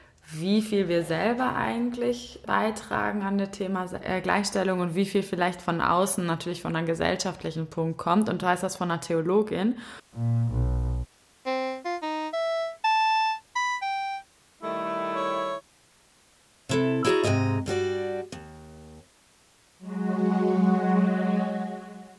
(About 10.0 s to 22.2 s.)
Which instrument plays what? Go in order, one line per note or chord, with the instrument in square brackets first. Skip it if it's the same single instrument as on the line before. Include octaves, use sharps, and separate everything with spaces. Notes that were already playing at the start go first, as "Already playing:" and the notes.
[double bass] A#2
B1
[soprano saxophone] C4
F4
D#4
E5
A5
B5
G5
[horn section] D#3 G3 A3 [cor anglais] E4
[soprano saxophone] C#5
[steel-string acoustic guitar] C3 E4 A4
E4 F#4 G#4 C5 D5 A#5
G#2 C3 G#3 D#5 A#5
G2 G3 F#4 D5
D#2
[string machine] F#3 G#3 F#4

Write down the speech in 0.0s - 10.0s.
wie viel wir selber eigentlich beitragen an das Thema äh, Gleichstellung und wie viel vielleicht von außen, natürlich von einem gesellschaftlichen Punkt kommt. Und du heißt das von einer Theologin.